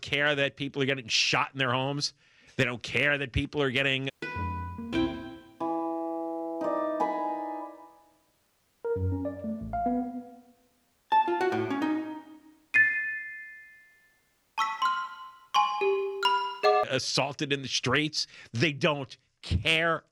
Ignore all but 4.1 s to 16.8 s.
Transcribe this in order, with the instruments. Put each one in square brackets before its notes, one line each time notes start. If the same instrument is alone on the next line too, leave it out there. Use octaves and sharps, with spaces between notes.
[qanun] B4
[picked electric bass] F2 G#3 D4
A#3
[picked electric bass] A#1 D#2 [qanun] C4 E4 G5
[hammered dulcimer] E3
D#4 D5
G#5 A#5 B5
[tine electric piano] A#4
F#2
C#4
D5
A3
A1
F5
B3
[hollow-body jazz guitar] A5
F4
F#4
A2
C#4
D#4
[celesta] A6 C7 D#7
[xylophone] A5 C#6 E6 B6
C6 F6
G#5 C6 C#6
G4
B5 F6
G#4 D#5 F#5 D6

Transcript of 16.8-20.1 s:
assaulted in the streets. They don't care